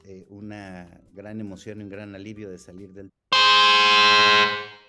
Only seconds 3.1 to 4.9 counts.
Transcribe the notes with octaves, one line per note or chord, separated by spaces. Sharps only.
G#4 C5